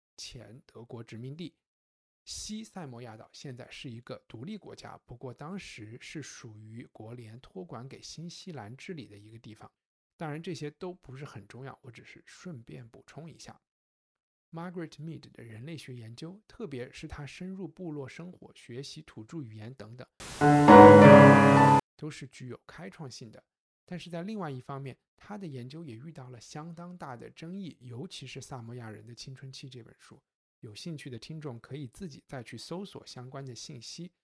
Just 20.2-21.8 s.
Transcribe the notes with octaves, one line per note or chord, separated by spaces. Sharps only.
D3
G#2 B4 C#5 F#5 A#5
C#3 D5
A5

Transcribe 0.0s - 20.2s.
前德国殖民地。西塞摩亚岛现在是一个独立国家，不过当时是属于国联托管给新西兰治理的一个地方。当然，这些都不是很重要，我只是顺便补充一下。Margaret Mead 的人类学研究，特别是他深入部落生活、学习土著语言等等，